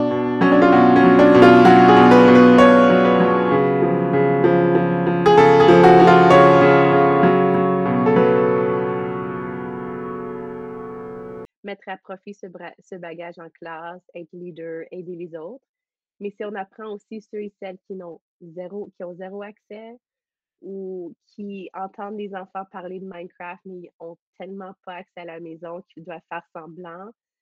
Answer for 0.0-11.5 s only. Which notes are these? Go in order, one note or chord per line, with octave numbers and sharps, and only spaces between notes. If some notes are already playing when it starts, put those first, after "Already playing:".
Already playing: B2 D4
B2
F#3 C#4
D4
F4
B2 F#4
C#4
F#3
D4
B2
F4
F#3 F#4
G#4
B2
B4
B2
B4
B2 C#5
F#3
B4
F#3
C#3
F3
C#3
F3
F3
F3
G#4
C#3 A4
G#4
F3
F#4
F3
F4
C#3 C#5
C#3
C#3
F#3
F#3
B2
A4
F#3 B4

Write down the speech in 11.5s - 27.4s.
mettre à profit ce, bagage en classe, être leader, aider les autres. Mais si on apprend aussi ceux et celles qui, n'ont zéro, qui ont zéro accès ou qui entendent les enfants parler de Minecraft, mais ont tellement pas accès à la maison qu'ils doivent faire semblant.